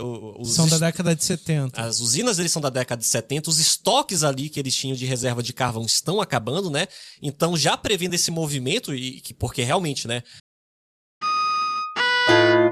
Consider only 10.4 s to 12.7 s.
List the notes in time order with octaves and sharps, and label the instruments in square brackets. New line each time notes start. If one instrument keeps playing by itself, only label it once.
[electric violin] D#6
B4
[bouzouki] A2 F4 D#5